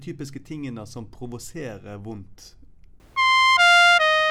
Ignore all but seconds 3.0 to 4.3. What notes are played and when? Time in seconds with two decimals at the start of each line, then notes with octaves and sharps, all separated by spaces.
3.18 C6
3.58 F5
3.99 D#5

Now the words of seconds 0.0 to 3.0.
typiske tingene som provoserer vondt